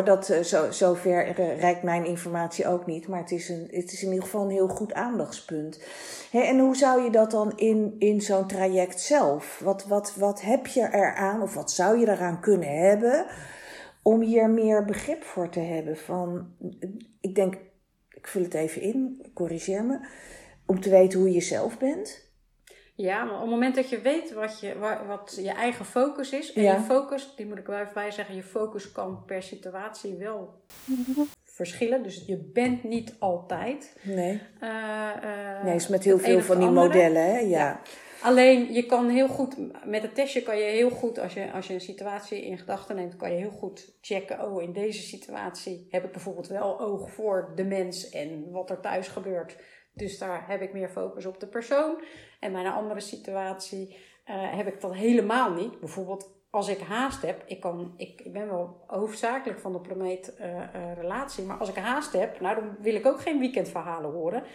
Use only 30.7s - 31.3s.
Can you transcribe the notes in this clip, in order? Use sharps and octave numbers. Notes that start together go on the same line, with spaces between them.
C4
B3
C4
D4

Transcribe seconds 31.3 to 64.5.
verschillen. Dus je bent niet altijd. Nee, eh, eh, nee is met heel veel van die andere. modellen, hè? Ja. Alleen je kan heel goed, met het testje kan je heel goed, als je, als je een situatie in gedachten neemt, kan je heel goed checken. Oh, in deze situatie heb ik bijvoorbeeld wel oog voor de mens en wat er thuis gebeurt. Dus daar heb ik meer focus op de persoon. En bij een andere situatie eh, heb ik dat helemaal niet. Bijvoorbeeld als ik haast heb, ik, kan, ik, ik ben wel hoofdzakelijk van de planeet eh, eh, relatie. Maar als ik haast heb, nou, dan wil ik ook geen weekendverhalen horen.